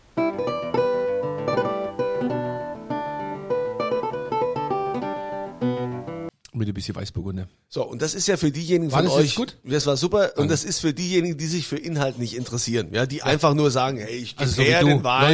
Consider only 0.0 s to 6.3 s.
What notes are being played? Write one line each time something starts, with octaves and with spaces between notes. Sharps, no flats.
G3 E4
G2
B4
E2 D5
E2
A4
G3 B4
E2
G2
D3
A2
D5
G3 B4
A3 D5
G2
G3 B4
D2
B3
B2 D4
E2
E2
A3
D2 D4
D2
G3
D3
A2 B4
A2
A3 D5
E2 B4
A4
D2 B4
D2
A4
E2 B4
D3 A4
D2 G4
D2
B3
G3 D4
G3
G3
E2
B2 B3
B2
G2
E3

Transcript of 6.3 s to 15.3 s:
mit ein bisschen Weißburgunder. So, und das ist ja für diejenigen War von das euch. gut? Das war super. Und das ist für diejenigen, die sich für Inhalt nicht interessieren. Ja, die einfach nur sagen, hey, ich Also so her den Wein.